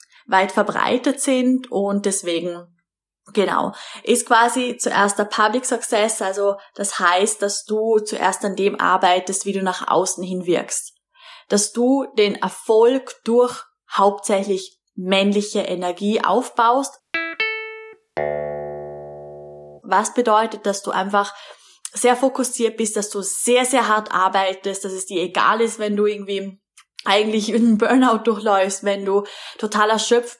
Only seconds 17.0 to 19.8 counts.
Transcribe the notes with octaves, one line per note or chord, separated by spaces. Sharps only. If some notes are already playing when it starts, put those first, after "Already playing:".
E4
A4
D2